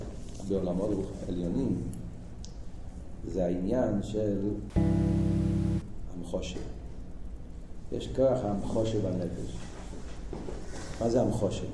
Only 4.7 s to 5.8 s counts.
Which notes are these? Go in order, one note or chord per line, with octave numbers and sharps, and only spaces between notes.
B1 G2 E3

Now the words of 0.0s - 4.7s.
בעולמות עליונים? זה העניין של